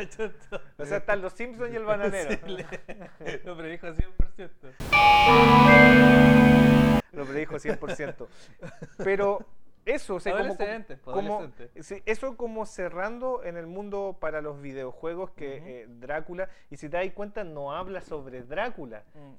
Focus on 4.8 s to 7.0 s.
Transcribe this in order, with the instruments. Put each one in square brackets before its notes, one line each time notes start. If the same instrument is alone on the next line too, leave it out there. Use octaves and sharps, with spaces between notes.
[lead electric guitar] D5 G#5 [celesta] D6 D7
[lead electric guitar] D2 [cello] B3 [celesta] A#4 B5 D6
[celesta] D5 G6 C7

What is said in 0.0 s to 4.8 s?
La chotó. O sea, están los Simpsons y el bananero. Sí, le- Lo predijo 100%.